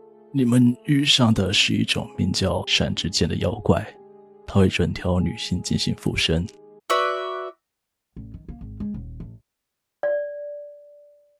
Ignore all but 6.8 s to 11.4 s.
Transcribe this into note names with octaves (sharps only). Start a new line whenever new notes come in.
F#4 B4 D5 E5
A1
D#3
A#3
G#1
G#3
D#1
A1
D5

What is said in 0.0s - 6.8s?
你们遇上的是一种名叫山之剑的妖怪。他会专挑女性进行附身，